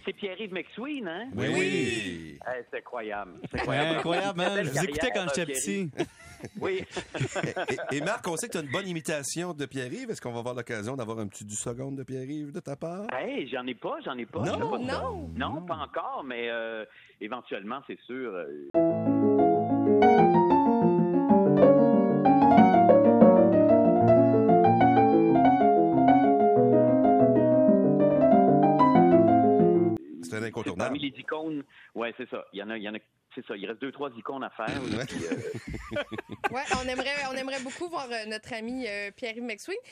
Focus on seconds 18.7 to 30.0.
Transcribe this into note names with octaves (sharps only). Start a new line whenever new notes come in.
E3 E5
A2
C#4
G#3
E3 F5
A2
C#4
G#3
A#3 F#5
F3 G5
F3 A#5
C#4 A5
A#3
F3
F3
C#4
G3 G#5
D3
D5
C#4 C#5
A#3
G3
D3
C#4 G5
A#3 G#5
F5
F#3 F#5
A2 F5
D4 C#5
A#3 D5
F#3 C#5
A2 D5
D4 D#5
A#3 E5
F3 E5
A#2 F5
E5
C#4
A3
F3 F5
A#2 G5
C#4 F#5
A3 G5
E3
C3
F5
C#4 F#5
G#3 F5
E3
C3 F5
C#4 F#5
G#3 F5
G#3 F5
B2
D#4
C4
G#3 F5
B2 E5
D#4 D#5
C4
G3
D3
D#4 D5
D5
C4
E5
G3 F5
D3 F5
D#4 G5
C4 B5
F3 F#5
A2 E5
C4 F5
G#3
F3
A2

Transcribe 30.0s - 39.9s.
C'est un incontournable. Parmi les icônes, ouais, c'est ça. Il y en a, il y en a, c'est ça. Il reste deux, trois icônes à faire. puis, euh, Ouais, on aimerait, on aimerait beaucoup voir euh, notre ami euh, Pierre-Yves McSween.